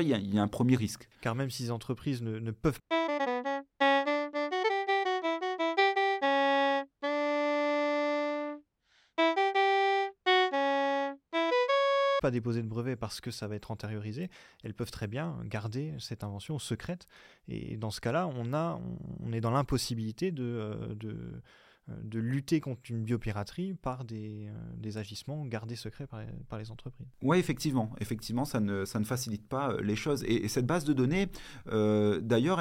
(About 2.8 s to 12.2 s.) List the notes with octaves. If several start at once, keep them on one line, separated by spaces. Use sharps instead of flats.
E4
D4
C#4
B3
C#4
C#4
D4
D4
F#4
A4
G4
G4
F#4
E4
F#4
E4
G4
G4
C#4
D4
E4
G4
G4
F#4
C#4
E4
B4
C#5